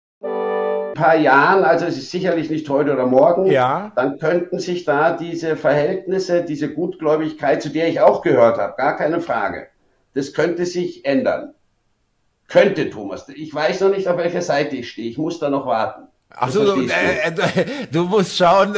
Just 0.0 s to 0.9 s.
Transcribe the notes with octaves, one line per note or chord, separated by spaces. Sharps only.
G3 B3 A4 D5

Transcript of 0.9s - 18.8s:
paar Jahren, also es ist sicherlich nicht heute oder morgen, ja. dann könnten sich da diese Verhältnisse, diese Gutgläubigkeit, zu der ich auch gehört habe, gar keine Frage, das könnte sich ändern. Könnte, Thomas. Ich weiß noch nicht, auf welcher Seite ich stehe. Ich muss da noch warten. Ach so, du, äh, äh, du, musst schauen,